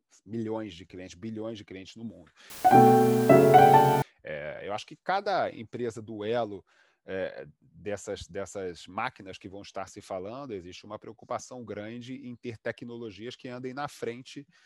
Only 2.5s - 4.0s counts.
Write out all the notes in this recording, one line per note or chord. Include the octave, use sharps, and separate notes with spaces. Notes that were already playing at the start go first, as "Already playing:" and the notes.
F#5
B2 A3 G5
C#3 F#3 A3 E5
F#5
G5
A5